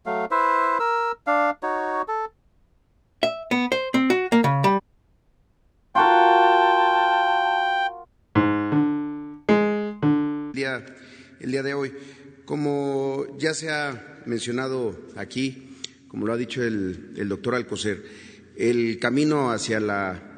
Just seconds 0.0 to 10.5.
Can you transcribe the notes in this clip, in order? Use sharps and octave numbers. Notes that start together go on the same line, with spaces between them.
F#3 A3 F5
E4 B4 C5 E5
A#4 E6
D4 F5
D#4 F#4 C#5
A4
E5
B3
C5
C4
F#4
A#3
C#3
G3
F4 F#4 A#4 G5 A5
G#2
D3
G#3
D3